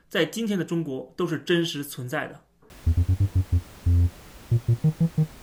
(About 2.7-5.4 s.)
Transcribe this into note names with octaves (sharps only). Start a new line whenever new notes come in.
E2
F2
F#2
G2
F#2
F2
F2
A#2
A#2
D#3
E3
D#3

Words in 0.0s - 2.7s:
在今天的中国都是真实存在的。